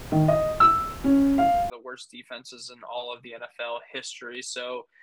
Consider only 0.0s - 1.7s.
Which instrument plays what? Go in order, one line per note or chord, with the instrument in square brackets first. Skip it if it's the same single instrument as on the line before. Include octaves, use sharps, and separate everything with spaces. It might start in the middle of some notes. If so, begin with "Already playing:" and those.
[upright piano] D#3
D#5
E6
C#4
F5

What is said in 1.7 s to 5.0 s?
the worst defenses in all of the NFL history. So,